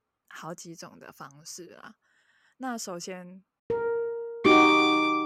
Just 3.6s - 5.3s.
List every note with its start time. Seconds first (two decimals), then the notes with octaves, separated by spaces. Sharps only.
3.70 A#4
4.45 D#4 F#4 G4 D6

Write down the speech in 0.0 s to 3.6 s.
好几种的方式啦。那首先